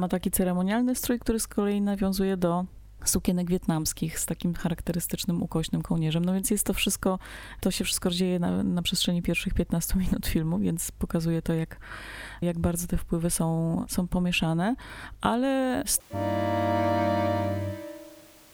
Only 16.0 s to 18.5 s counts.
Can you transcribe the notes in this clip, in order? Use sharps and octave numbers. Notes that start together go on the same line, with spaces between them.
G2 A#3 D#4 E4 D5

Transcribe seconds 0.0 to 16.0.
ma taki ceremonialny strój, który z kolei nawiązuje do sukienek wietnamskich z takim charakterystycznym ukośnym kołnierzem. No więc jest to wszystko, to się wszystko dzieje na, na przestrzeni pierwszych 15 minut filmu, więc pokazuje to, jak, jak bardzo te wpływy są, są pomieszane. Ale z